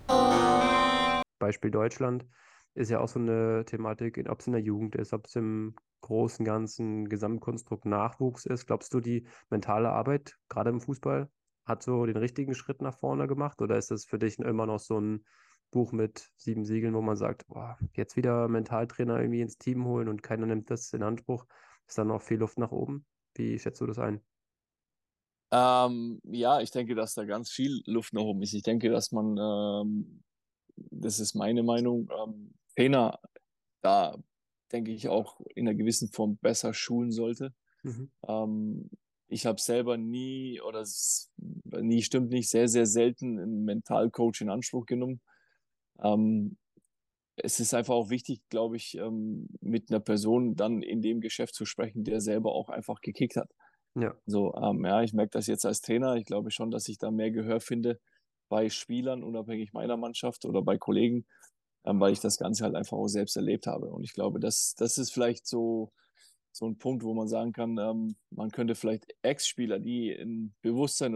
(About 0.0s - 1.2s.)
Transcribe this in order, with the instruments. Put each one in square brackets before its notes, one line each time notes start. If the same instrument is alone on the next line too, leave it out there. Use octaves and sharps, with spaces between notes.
[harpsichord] A#1 B3 C4 [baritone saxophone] D4
[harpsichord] E2 B3 [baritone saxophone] A#2
[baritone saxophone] C4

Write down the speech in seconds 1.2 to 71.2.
Beispiel Deutschland. Ist ja auch so eine Thematik, ob es in der Jugend ist, ob es im großen, ganzen Gesamtkonstrukt Nachwuchs ist. Glaubst du, die mentale Arbeit, gerade im Fußball, hat so den richtigen Schritt nach vorne gemacht? Oder ist das für dich immer noch so ein Buch mit sieben Siegeln, wo man sagt, boah, jetzt wieder Mentaltrainer irgendwie ins Team holen und keiner nimmt das in Anspruch? Ist da noch viel Luft nach oben? Wie schätzt du das ein? Ähm, ja, ich denke, dass da ganz viel Luft nach oben ist. Ich denke, dass man, ähm, das ist meine Meinung, ähm, Trainer da, denke ich, auch in einer gewissen Form besser schulen sollte. Mhm. Ähm, ich habe selber nie, oder nie stimmt nicht, sehr, sehr selten einen Mentalcoach in Anspruch genommen. Ähm, es ist einfach auch wichtig, glaube ich, ähm, mit einer Person dann in dem Geschäft zu sprechen, der selber auch einfach gekickt hat. Ja. So, ähm, ja, ich merke das jetzt als Trainer. Ich glaube schon, dass ich da mehr Gehör finde bei Spielern, unabhängig meiner Mannschaft oder bei Kollegen, ähm, weil ich das Ganze halt einfach auch selbst erlebt habe. Und ich glaube, das, das ist vielleicht so, so ein Punkt, wo man sagen kann, ähm, man könnte vielleicht Ex-Spieler, die ein Bewusstsein